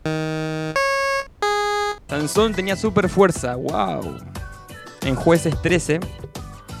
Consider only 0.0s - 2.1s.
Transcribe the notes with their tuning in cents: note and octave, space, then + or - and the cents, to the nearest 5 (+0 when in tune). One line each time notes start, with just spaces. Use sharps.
D#3 +15
C#5 -20
G#4 -10